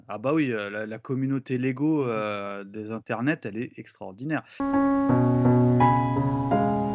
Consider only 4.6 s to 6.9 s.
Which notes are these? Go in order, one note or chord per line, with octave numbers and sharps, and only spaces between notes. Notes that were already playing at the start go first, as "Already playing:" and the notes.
Already playing: C#4
C#4
B2
B2
C#3 G#5 B5
C#3
G#3 F5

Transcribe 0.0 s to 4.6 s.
Ah bah oui, euh, la, communauté Lego euh, des internets, elle est extraordinaire.